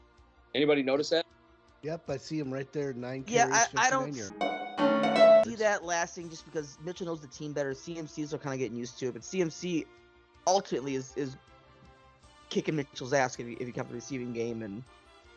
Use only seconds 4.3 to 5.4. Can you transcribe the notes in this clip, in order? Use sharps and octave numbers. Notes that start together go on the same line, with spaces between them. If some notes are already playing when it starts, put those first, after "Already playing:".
Already playing: G#3 D#4
F#5
D#3 A3 C#4
F#5
E5